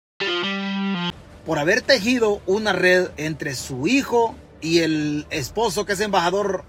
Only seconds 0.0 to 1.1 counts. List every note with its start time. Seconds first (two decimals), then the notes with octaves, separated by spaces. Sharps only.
0.21 G3
0.27 F3
0.44 G3
0.95 F3